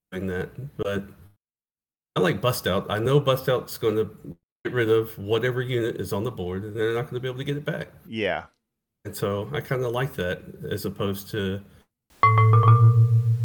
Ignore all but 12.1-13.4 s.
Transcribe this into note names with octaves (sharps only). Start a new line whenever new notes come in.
A2
A2
A#2
A2
A#2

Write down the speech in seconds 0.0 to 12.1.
be doing that, but I like bust out. I know bust out's going to get rid of whatever unit is on the board, and they're not going to be able to get it back. Yeah. And so I kind of like that as opposed to